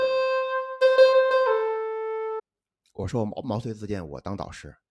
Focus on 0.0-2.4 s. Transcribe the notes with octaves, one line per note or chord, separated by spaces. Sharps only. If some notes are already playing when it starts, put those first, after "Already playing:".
Already playing: C5
C5
C5
C5
C5
A4